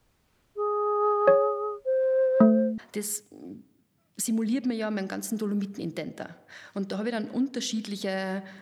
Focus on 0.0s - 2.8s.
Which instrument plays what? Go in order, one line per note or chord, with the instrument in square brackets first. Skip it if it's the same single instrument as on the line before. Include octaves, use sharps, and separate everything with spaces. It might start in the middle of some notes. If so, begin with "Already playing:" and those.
[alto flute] G#4
[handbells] C#5
[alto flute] C5
[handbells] A3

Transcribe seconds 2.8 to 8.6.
das simuliert mir ja meinen ganzen Dolomitenintenter. Und da habe ich dann unterschiedliche